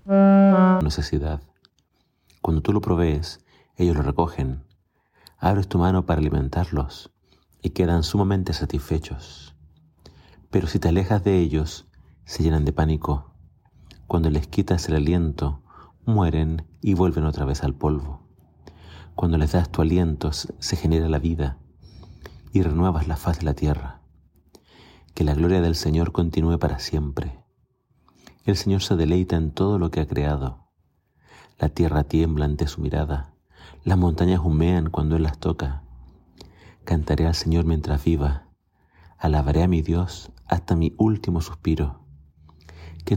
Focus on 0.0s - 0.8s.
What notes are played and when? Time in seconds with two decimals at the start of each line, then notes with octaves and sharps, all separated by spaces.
0.08 G3
0.52 F#3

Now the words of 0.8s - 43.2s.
necesidad. Cuando tú lo provees, ellos lo recogen. Abres tu mano para alimentarlos y quedan sumamente satisfechos. Pero si te alejas de ellos, se llenan de pánico. Cuando les quitas el aliento, mueren y vuelven otra vez al polvo. Cuando les das tu aliento se genera la vida y renuevas la faz de la tierra. Que la gloria del Señor continúe para siempre. El Señor se deleita en todo lo que ha creado. La tierra tiembla ante su mirada, las montañas humean cuando Él las toca. Cantaré al Señor mientras viva, alabaré a mi Dios hasta mi último suspiro. Que